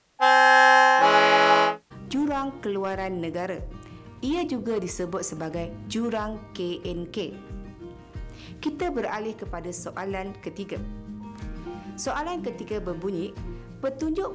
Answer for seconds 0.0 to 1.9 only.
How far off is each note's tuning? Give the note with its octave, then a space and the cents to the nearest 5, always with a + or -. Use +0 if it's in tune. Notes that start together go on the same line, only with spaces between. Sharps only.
C4 +0 G#5 +40
E3 +0 G#3 +25 C#4 +0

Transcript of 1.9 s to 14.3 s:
jurang keluaran negara. Ia juga disebut sebagai jurang KNK. Kita beralih kepada soalan ketiga. Soalan ketiga berbunyi, petunjuk